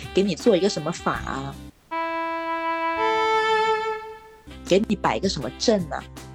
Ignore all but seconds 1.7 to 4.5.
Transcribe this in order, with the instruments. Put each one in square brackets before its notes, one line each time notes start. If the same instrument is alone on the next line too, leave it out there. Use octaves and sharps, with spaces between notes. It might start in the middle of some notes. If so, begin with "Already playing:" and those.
[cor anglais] E4
[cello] A4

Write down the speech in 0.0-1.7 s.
给你做一个什么法啊，